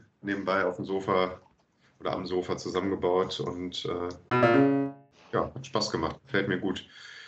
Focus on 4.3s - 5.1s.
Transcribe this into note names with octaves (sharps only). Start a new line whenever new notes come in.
B2
A#2
C#3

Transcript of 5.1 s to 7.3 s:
ja, hat Spaß gemacht, fällt mir gut.